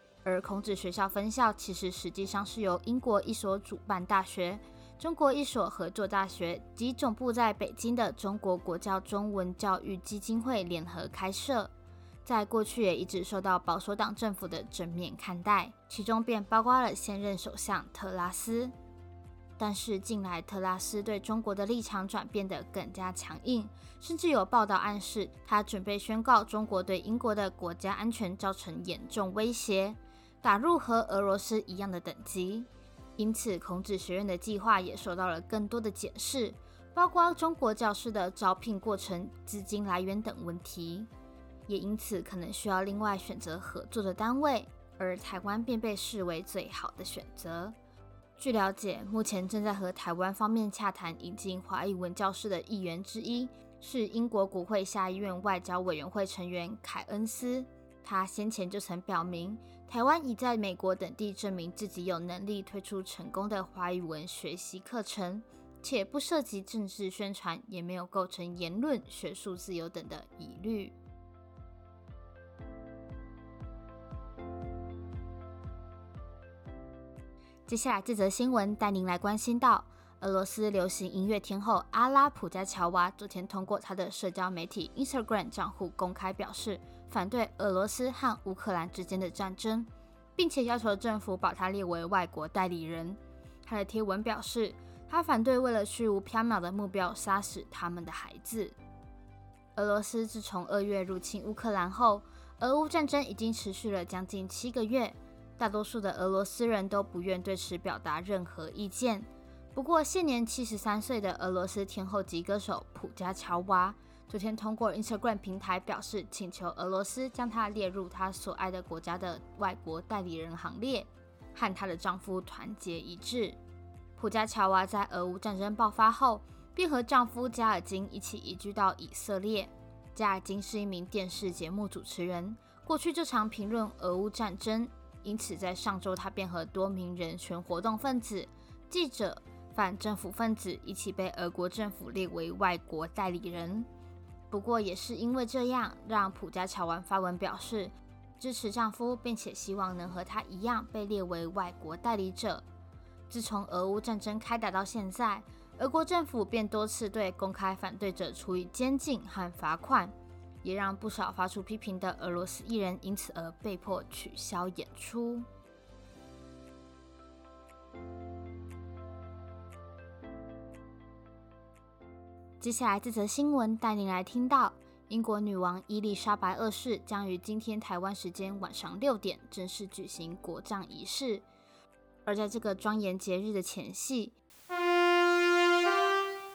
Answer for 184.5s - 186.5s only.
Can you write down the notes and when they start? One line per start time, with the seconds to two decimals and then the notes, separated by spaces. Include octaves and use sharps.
184.72 F4
185.86 G4